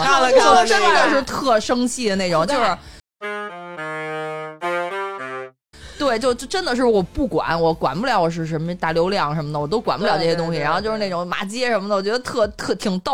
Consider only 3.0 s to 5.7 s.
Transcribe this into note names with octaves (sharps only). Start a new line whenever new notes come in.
G#3
F3
D#3
F3
G3
C3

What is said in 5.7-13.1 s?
对，就就真的是我不管，我管不了我是什么大流量什么的，我都管不了这些东西。对对对然后就是那种骂街什么的，我觉得特特挺逗。